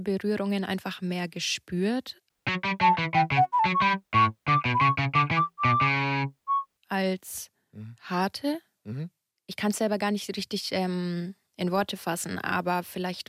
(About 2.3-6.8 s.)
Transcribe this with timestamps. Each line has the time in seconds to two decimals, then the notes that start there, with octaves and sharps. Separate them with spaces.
2.48 F#3
2.65 G3
2.81 F#3 A5
2.98 E3
3.15 E3 G5
3.32 C#3
3.37 F#5
3.53 B5
3.59 A5
3.65 F#3
3.74 C#6
3.82 G3 B5
4.14 A2 C#6
4.48 D3 D6
4.65 B2
4.74 B5
4.81 C#3 C#6
4.98 C#3
5.15 D3 D6
5.31 E3
5.36 D6
5.59 D6
5.65 B2
5.81 C#3
6.48 C#6